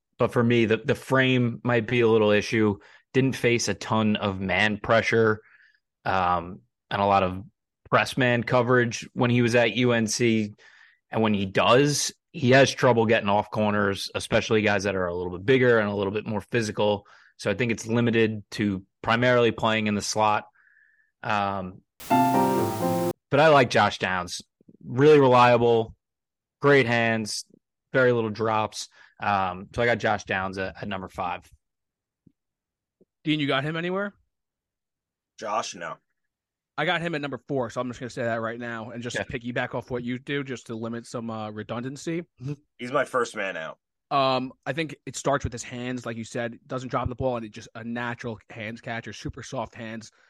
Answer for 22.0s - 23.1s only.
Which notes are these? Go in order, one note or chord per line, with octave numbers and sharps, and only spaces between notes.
C3 F5 A5
G3 C4 G5 A#5
A2
F3 C4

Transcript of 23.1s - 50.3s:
but I like Josh Downs, really reliable, great hands, very little drops. Um, so I got Josh Downs at, at number five. Dean, you got him anywhere? Josh, no. I got him at number four, so I'm just going to say that right now and just Yeah. piggyback off what you do, just to limit some uh, redundancy. He's my first man out. Um, I think it starts with his hands, like you said, doesn't drop the ball, and it just a natural hands catcher, super soft hands.